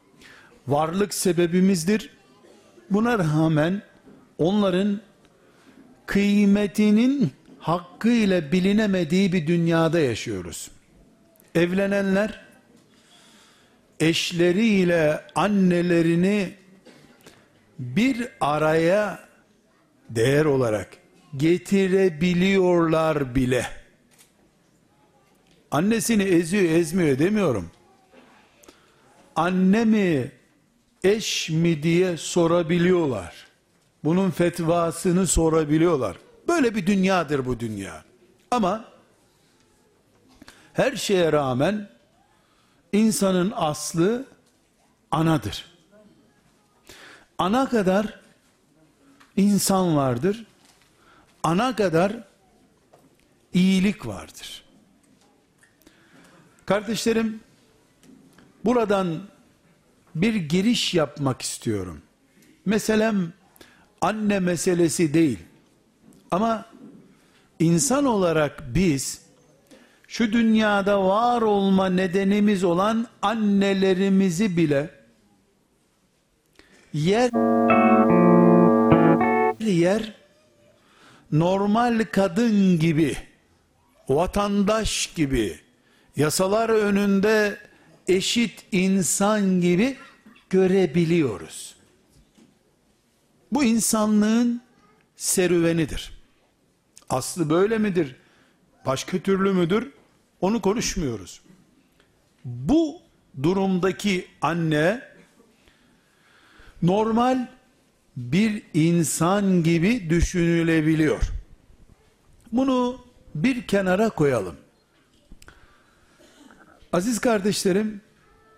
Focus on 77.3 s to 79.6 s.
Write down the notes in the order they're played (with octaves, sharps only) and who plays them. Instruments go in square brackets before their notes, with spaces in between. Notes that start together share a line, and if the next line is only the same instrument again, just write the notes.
[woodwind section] A2 A#3
[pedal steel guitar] A3 F#4 E5
F3
E3 C#4 F4
F#4 A4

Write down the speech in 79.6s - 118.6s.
yer normal kadın gibi, vatandaş gibi, yasalar önünde eşit insan gibi görebiliyoruz. Bu insanlığın serüvenidir. Aslı böyle midir? Başka türlü müdür? Onu konuşmuyoruz. Bu durumdaki anne normal bir insan gibi düşünülebiliyor. Bunu bir kenara koyalım. Aziz kardeşlerim,